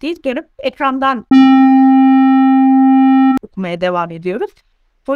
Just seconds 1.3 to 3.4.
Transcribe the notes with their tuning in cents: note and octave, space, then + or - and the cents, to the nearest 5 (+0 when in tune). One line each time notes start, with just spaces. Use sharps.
C4 +25